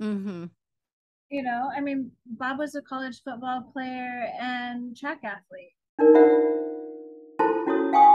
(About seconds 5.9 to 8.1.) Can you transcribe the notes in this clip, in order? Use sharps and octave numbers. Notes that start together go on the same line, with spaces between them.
D4 D#4 A#4 D5
F4 A#4 C5 D5 E5 F#5
E4 F4 A4 C5 A5 C6
C#4 E4 F#4 A4 C#5 D#6
F5 G5 G#5 C#6 D#6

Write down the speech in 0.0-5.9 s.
Mm-hmm. You know, I mean, Bob was a college football player and track athlete.